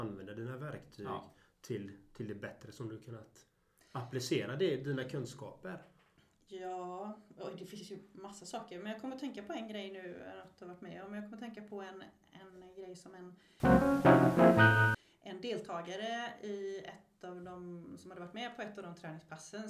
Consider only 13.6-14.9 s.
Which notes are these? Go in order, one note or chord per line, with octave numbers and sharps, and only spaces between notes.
C#2 F#3 A#3 C4 F#4 G5
C#4
C3 F3 C#4 D#4 E4 F#4
F3 A#3 C4 E4 G#4 E5
A2 A#5 D#6 F#6 G6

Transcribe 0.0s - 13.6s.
använda dina verktyg Ja. till, till det bättre som du kunnat applicera det i dina kunskaper. Ja, och det finns ju massa saker. Men jag kommer att tänka på en grej nu, att jag har varit med om. Jag kommer att tänka på en, en grej som en,